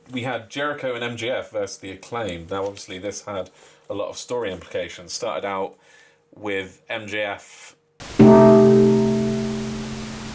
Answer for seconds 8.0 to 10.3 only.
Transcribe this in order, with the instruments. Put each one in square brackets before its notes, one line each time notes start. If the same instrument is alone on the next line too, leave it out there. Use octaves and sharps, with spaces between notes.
[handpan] C3 A3 D#4 G4